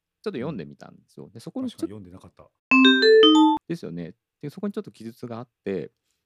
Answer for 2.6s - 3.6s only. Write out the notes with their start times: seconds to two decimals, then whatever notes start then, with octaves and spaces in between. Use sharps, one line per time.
2.71 C4
2.85 G4
3.02 A4
3.23 D#4
3.35 A5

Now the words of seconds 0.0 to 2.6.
ちょっと読んでみたんですよ。で、そこにちょっと確かに読んでなかった。